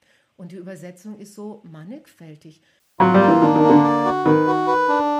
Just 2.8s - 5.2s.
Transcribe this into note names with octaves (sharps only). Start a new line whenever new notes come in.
F#3 F4
G3
A#3
E3
D#3 D4
D#3
A#3
D3
D5
F#4
D#3 B4
F#4
B4
D4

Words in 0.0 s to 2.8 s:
Und die Übersetzung ist so mannigfältig.